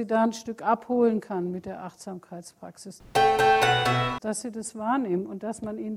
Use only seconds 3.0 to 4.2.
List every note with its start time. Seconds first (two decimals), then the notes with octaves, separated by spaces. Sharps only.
3.15 A3 G5
3.39 A3 G5
3.62 B2 F#5
3.85 B2 E5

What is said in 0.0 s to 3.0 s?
da ein Stück abholen kann mit der Achtsamkeitspraxis,